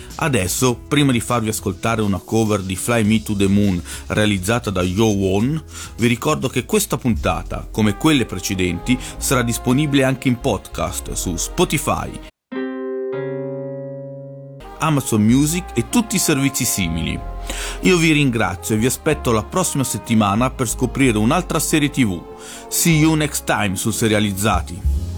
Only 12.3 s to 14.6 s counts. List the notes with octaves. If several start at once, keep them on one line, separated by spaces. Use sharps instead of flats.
C4 G4
C#3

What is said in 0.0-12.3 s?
Adesso, prima di farvi ascoltare una cover di Fly Me to the Moon realizzata da Yo Won, vi ricordo che questa puntata, come quelle precedenti, sarà disponibile anche in podcast su Spotify,